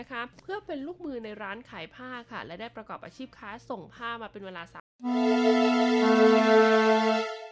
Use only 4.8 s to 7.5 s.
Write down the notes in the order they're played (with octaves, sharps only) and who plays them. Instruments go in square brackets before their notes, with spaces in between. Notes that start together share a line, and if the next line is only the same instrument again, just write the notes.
[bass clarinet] B3 [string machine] A4 E5 F5
[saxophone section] A3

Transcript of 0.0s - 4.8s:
นะคะ เพื่อเป็นลูกมือในร้านขายผ้าค่ะ และได้ประกอบอาชีพค้าส่งผ้ามาเป็นเวลา